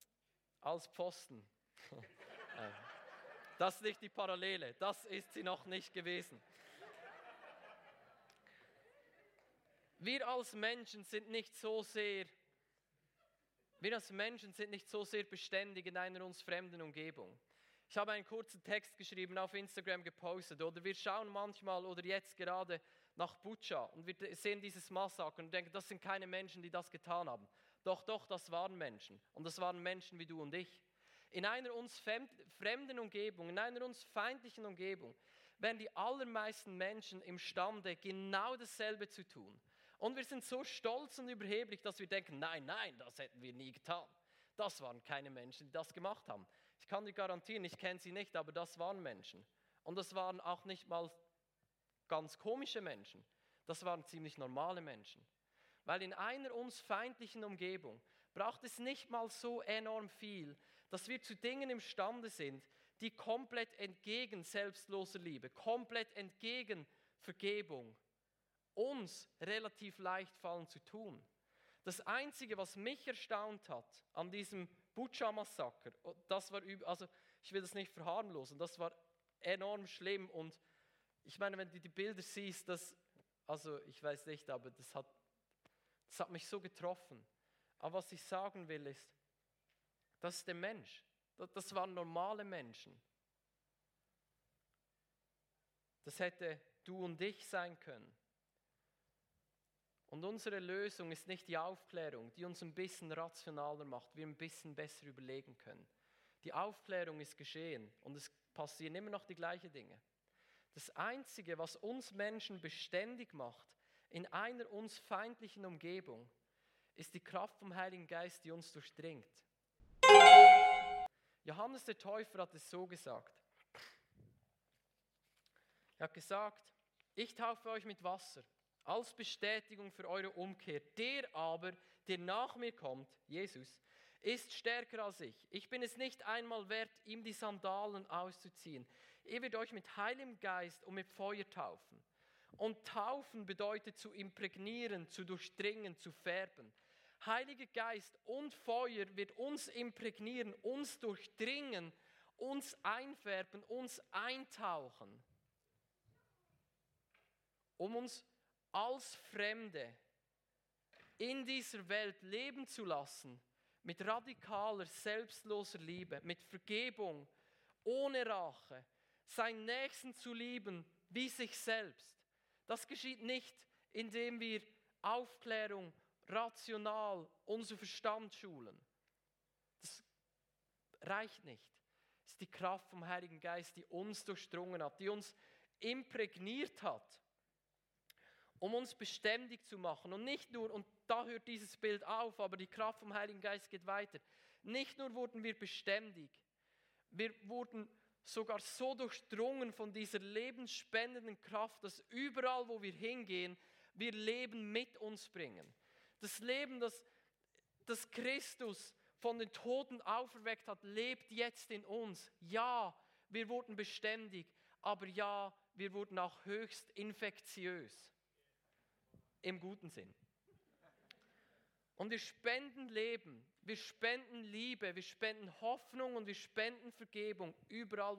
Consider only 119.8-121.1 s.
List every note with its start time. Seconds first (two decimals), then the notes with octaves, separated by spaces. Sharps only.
120.03 C5
120.09 G#4
120.15 G5
120.20 F5
120.26 F#5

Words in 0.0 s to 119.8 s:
als Pfosten, äh, das ist nicht die Parallele, das ist sie noch nicht gewesen. Wir als Menschen sind nicht so sehr, wir als Menschen sind nicht so sehr beständig in einer uns fremden Umgebung. Ich habe einen kurzen Text geschrieben, auf Instagram gepostet. Oder wir schauen manchmal oder jetzt gerade nach Butscha und wir sehen dieses Massaker und denken, das sind keine Menschen, die das getan haben. Doch, doch, das waren Menschen. Und das waren Menschen wie du und ich. In einer uns fremden Umgebung, in einer uns feindlichen Umgebung, wären die allermeisten Menschen imstande, genau dasselbe zu tun. Und wir sind so stolz und überheblich, dass wir denken, nein, nein, das hätten wir nie getan. Das waren keine Menschen, die das gemacht haben. Ich kann dir garantieren, ich kenne sie nicht, aber das waren Menschen. Und das waren auch nicht mal ganz komische Menschen. Das waren ziemlich normale Menschen. Weil in einer uns feindlichen Umgebung braucht es nicht mal so enorm viel, dass wir zu Dingen imstande sind, die komplett entgegen selbstloser Liebe, komplett entgegen Vergebung uns relativ leicht fallen zu tun. Das Einzige, was mich erstaunt hat an diesem Butscha-Massaker, oh, das war, also ich will das nicht verharmlosen, das war enorm schlimm und ich meine, wenn du die Bilder siehst, das, also ich weiß nicht, aber das hat, das hat mich so getroffen. Aber was ich sagen will ist, das ist der Mensch. Das waren normale Menschen. Das hätte du und ich sein können. Und unsere Lösung ist nicht die Aufklärung, die uns ein bisschen rationaler macht, wir ein bisschen besser überlegen können. Die Aufklärung ist geschehen und es passieren immer noch die gleichen Dinge. Das Einzige, was uns Menschen beständig macht in einer uns feindlichen Umgebung, ist die Kraft vom Heiligen Geist, die uns durchdringt.